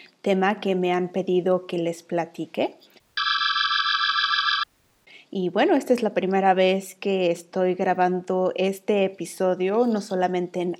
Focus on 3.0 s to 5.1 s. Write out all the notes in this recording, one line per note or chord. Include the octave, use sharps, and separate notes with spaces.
D6 E6 G6 G#6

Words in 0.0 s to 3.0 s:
tema que me han pedido que les platique.